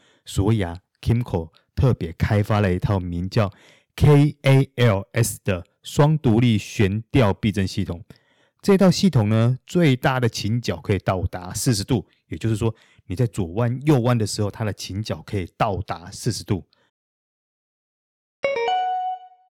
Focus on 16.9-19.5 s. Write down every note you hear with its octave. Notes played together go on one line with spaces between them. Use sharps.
C#5
A#4
F#5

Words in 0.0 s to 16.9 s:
所以啊，Kimco 特别开发了一套名叫 KALS 的。双独立悬吊避震系统，这套系统呢，最大的倾角可以到达四十度，也就是说，你在左弯、右弯的时候，它的倾角可以到达四十度。